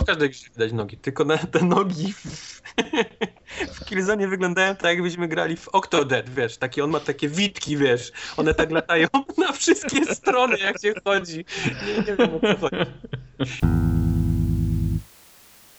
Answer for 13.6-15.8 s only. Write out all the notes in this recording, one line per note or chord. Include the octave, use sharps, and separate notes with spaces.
G#1 E2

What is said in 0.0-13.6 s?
każdej grze widać nogi, tylko na, te nogi w, w Killzone wyglądają tak, jakbyśmy grali w Octodad, wiesz, takie, on ma takie witki, wiesz, one tak latają na wszystkie strony, jak się chodzi. Nie, nie wiem, o co chodzi.